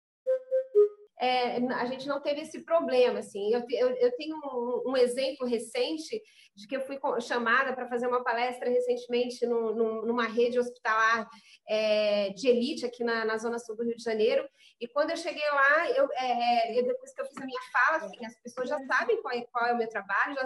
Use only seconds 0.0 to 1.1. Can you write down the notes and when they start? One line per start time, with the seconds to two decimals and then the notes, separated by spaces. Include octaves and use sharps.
0.27 C5
0.51 C5
0.75 G#4